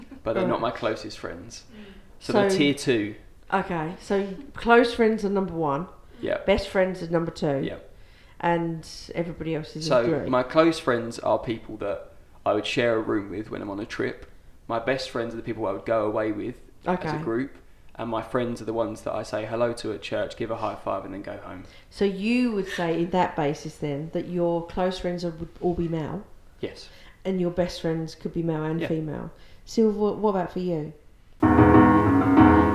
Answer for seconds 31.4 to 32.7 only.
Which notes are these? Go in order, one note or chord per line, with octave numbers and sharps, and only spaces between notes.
E2 G#2
E2 G#2
E2 G#2
F#2
F#2
E2 G#2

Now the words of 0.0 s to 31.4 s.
but they're not my closest friends. So, they're tier two. Okay, so close friends are number one, Yeah. best friends are number two, Yeah. and everybody else is So my close friends are people that I would share a room with when I'm on a trip. My best friends are the people I would go away with as a group, and my friends are the ones that I say hello to at church, give a high five, and then go home. So you would say, in that basis, then that your close friends are, would all be male, Yes. and your best friends could be male and Yeah. female. Sylvia, what, what about for you?